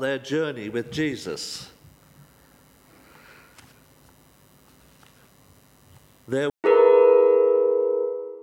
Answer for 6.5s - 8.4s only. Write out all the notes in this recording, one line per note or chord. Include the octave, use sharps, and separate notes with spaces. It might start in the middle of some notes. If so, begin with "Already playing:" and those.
E4 G#4 A#4 B4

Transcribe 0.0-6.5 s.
their journey with Jesus. Their